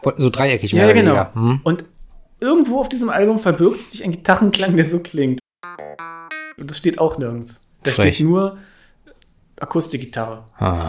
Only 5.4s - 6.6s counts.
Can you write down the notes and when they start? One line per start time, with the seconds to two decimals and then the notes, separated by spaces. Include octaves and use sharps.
5.63 F3
5.79 D2
5.99 E3
6.31 D#4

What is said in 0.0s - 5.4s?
so dreieckig. Ja, genau. Hm. Und irgendwo auf diesem Album verbirgt sich ein Gitarrenklang, der so klingt.